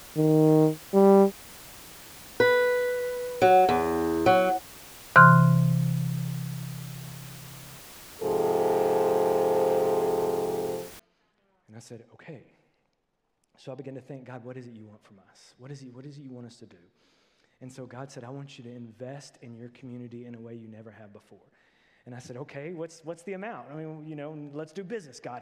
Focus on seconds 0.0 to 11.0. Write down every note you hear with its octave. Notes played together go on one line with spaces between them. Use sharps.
D#3
G3
B4
F#3
E2
F#3
C3 E3 C6 F6 F#6
G#2 C3 F3 G#4 A4